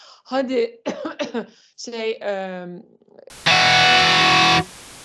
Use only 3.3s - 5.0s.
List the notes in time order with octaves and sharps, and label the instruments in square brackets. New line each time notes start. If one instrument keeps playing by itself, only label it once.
[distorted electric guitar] E3 F#4